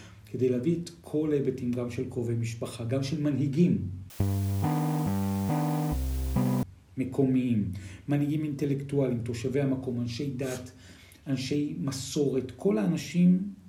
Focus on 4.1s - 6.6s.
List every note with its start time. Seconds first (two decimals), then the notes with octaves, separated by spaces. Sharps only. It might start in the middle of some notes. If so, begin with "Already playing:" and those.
4.20 G2
4.62 D#3 B3 D4
5.06 G2
5.49 D#3 B3 D4
5.92 C2
6.36 C3 G3 B3